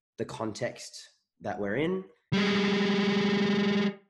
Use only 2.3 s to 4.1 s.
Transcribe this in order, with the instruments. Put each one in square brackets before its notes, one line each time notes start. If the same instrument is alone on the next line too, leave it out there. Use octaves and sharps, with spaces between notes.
[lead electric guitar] G3 G#3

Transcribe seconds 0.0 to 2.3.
the context that we're in,